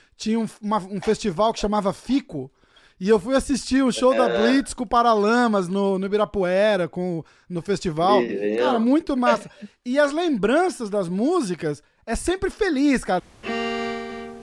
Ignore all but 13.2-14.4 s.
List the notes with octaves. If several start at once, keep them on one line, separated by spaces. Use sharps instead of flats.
A#3 G4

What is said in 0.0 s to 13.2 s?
tinha um, uma- um festival que chamava Fico, e eu fui assistir o show da É. Blitz com o Paralamas no, no Ibirapuera, com, no festival. Cara, muito massa. E as lembranças das músicas é sempre feliz, cara.